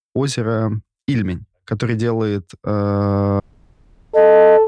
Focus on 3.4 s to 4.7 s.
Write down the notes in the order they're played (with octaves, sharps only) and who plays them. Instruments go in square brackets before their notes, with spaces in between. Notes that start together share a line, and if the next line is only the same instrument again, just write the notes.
[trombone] A4 [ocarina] D#5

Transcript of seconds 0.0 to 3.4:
озера Ильмень, который делает